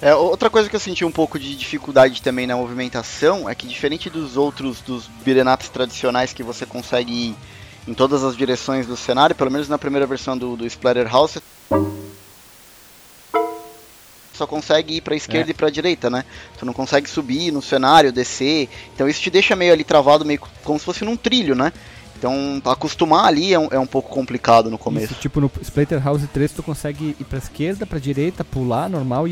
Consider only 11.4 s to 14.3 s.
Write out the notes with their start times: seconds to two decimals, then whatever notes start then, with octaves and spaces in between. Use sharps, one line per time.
11.71 G2 F#3 G#3 D#4 E4 G4
13.34 E4 A4 A#4 F5 B5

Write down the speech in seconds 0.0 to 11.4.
É, outra coisa que eu senti um pouco de dificuldade também na movimentação é que diferente dos outros dos ups tradicionais que você consegue ir em todas as direções do cenário, pelo menos na primeira versão do, do Splatterhouse, você